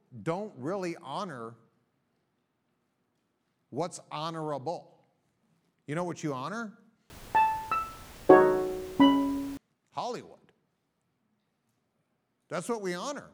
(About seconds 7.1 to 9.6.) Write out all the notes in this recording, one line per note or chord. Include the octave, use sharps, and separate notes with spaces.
A5
E6
D#4 F#4 A4 C#5
C#4 B5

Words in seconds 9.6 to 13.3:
Hollywood. That's what we honor.